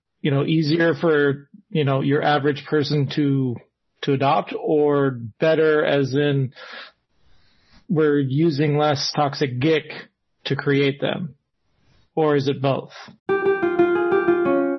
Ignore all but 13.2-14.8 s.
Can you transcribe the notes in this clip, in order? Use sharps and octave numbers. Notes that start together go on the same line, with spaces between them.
G4
G4
F4
F4
G#4
G4
F4
C#4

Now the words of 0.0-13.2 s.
you know, easier for, you know, your average person to, to adopt or better as in we're using less toxic gick to create them? Or is it both?